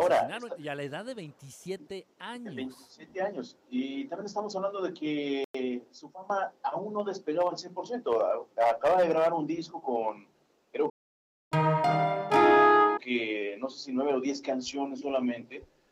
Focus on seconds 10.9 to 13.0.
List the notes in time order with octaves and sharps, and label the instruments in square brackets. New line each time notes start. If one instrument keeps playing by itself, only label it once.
[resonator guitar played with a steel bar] D#3 [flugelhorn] D#4
[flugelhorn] G3 [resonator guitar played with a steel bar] F5
[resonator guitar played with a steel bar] A3 D#4 F4 [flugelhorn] G#4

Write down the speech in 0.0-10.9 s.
Ahora, asesinaron está- y a la edad de 27 De años. 27 años. Y también estamos hablando de que su fama aún no despegaba al 100%. A- Acaba de grabar un disco con, creo